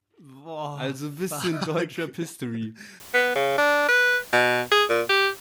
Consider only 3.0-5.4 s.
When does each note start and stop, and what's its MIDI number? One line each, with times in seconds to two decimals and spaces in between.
3.14 3.33 59
3.35 3.54 49
3.58 3.88 62
3.89 4.18 71
4.33 4.61 47
4.72 4.84 68
4.89 5.02 46
5.09 5.29 67